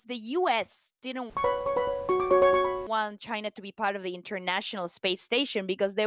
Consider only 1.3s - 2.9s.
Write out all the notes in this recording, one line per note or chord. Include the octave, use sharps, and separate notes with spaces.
C#6
B4 C#5 B5
C#5 C#6
B4 B5
C#5
F#4 C#6
D6
F#4 C#5 C#6
C#5 C#6
F#4 C#6
B5